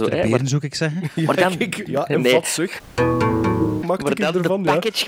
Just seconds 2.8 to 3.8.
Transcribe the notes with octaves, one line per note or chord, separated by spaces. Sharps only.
E2 B2
E2
A2
E2
A2 F#3
D#3